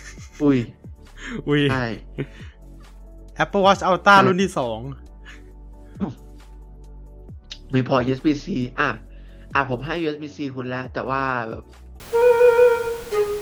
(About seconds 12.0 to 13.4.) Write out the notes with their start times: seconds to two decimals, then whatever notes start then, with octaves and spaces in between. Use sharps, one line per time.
12.13 A#4
12.22 B4
12.31 A#4
12.40 B4
12.48 A#4
12.57 B4
12.67 A#4
13.12 G#4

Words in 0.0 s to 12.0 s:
อุ้ยอุ้ย ใช่ Apple Watch Ultra ใช่รุ่นที่สอง มีพอร์ต USB-C อะ อะผมให้ USB-C คุณแล้ว แต่ว่าแบบ